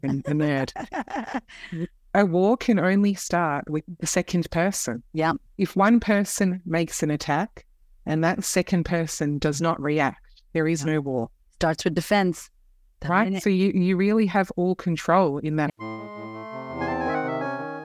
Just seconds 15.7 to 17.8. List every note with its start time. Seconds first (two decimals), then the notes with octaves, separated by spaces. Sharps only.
15.80 A2 C6
15.98 G#3
16.16 A2
16.33 A3
16.52 C3
16.69 E2
16.81 G#5
16.87 C4 A5
17.00 G#5
17.05 D#3 E5
17.13 F#5
17.23 C3 E5
17.41 C#4 G#5
17.58 D#3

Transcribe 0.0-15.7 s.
of a nerd. A war can only start with the second person. Yeah. If one person makes an attack and that second person does not react, there is Yeah. no war. Starts with defense. The right? minute- So you, you really have all control in that